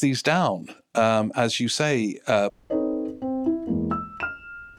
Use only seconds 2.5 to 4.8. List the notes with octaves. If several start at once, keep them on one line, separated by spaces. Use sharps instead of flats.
C4 D#4 A4 B4 C#5 D#5
C4
E4
E2 E3 G#3 A#3
E6
F6 E7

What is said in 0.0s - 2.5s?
these down um, as you say, uh,